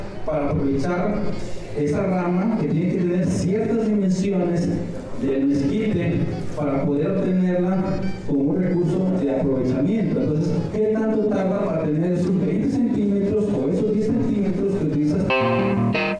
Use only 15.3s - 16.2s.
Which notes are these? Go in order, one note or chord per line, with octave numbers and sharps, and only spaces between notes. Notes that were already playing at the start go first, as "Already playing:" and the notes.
Already playing: G4 C5
A#2
G3
A#2
G3 A#4 D#5